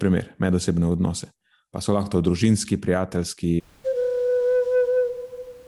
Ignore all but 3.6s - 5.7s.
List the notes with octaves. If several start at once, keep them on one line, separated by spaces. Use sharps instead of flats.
C5
B4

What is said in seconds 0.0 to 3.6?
primer, medosebne odnose pa so lahko družinski, prijateljski,